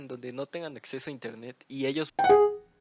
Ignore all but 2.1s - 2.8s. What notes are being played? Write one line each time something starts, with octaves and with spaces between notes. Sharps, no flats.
G5
F#5
G#4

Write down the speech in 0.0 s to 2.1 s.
en donde no tengan acceso a internet y ellos